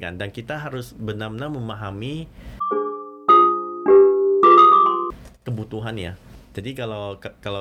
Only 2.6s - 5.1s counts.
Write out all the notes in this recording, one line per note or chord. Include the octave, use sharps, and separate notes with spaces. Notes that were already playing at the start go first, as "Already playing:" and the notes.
Already playing: D6
D4 G#4 C5
D4 F4 G#4 C5 D#6
D4 G4 B4
F4 G#4 B4 D6
D#6
D6
C6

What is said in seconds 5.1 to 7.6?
kebutuhannya. Jadi kalau ke- kalau